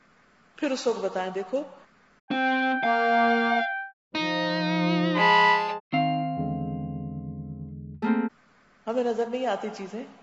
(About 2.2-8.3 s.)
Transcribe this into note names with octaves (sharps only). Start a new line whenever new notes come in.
C4 G5
A#3 F5
F3 D#4
G#3 A5 B5
D#3 C4 D#4 F5
E2 D3 G#3
A3 A#3 C4 G#4